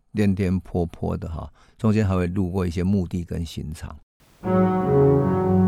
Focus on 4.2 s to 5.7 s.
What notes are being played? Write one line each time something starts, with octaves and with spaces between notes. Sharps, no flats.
G#2 F#3
E2 C#3
G2 F#3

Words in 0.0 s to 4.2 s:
颠颠簸簸的哈，中间还会路过一些墓地跟刑场。